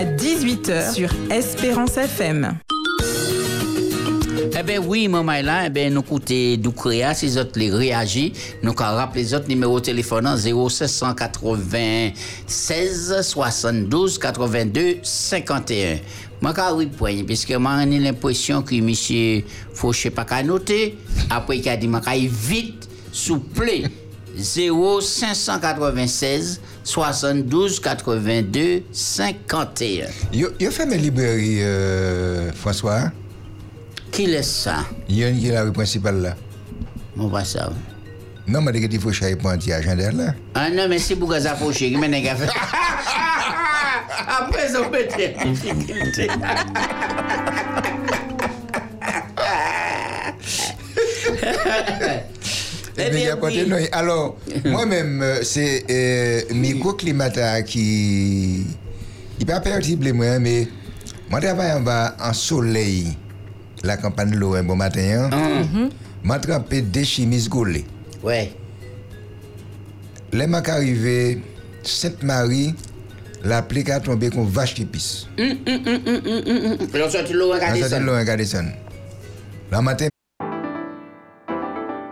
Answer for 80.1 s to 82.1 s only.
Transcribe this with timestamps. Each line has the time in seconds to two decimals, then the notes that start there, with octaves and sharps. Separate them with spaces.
80.40 G2 E3 A3 G4
80.52 E4
80.64 D4
80.75 E4
81.48 E2 E3 G3 C4 E4
81.62 D4 G4
81.76 E4 A4
81.89 D4 G4